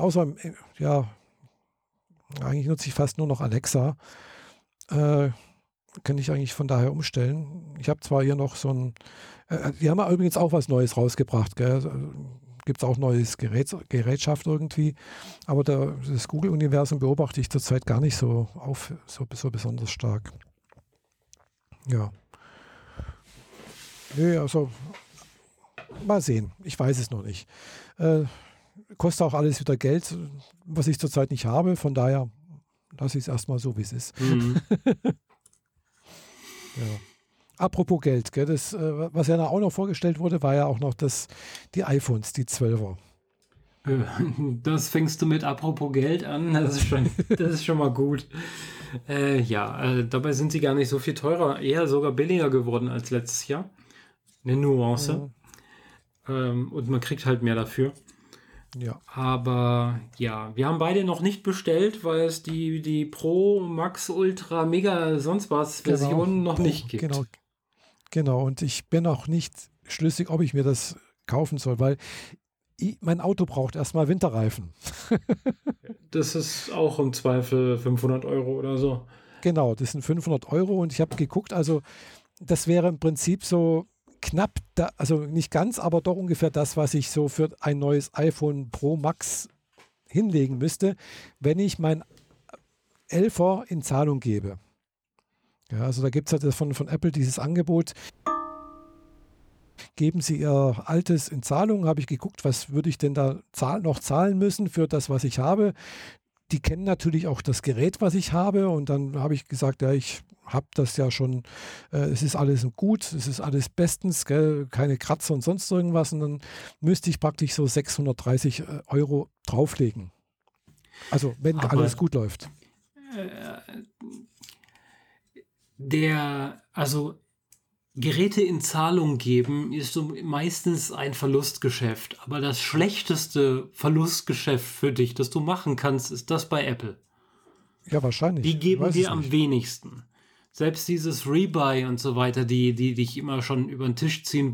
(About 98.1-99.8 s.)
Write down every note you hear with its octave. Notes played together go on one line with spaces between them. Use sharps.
D4 E4 D#5 D6 D#6